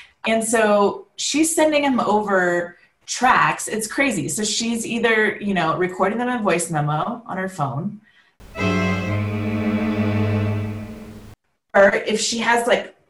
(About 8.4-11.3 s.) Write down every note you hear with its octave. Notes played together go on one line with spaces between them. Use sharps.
G2 F#3 G#4 C5 E5
G#2 G#3 A3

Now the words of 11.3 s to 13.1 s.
or if she has like